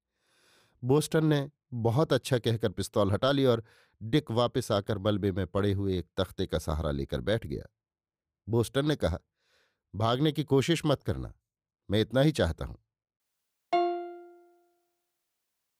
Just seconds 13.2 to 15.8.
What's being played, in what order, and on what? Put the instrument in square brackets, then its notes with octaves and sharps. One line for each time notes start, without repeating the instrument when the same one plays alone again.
[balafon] F4 [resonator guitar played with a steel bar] F5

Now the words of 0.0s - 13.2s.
बोस्टन ने बहुत अच्छा कहकर पिस्तौल हटा ली और डिक वापस आकर मलबे में पड़े हुए एक तख्ते का सहारा लेकर बैठ गया। बोस्टन ने कहा, भागने की कोशिश मत करना, मैं इतना ही चाहता हूँ।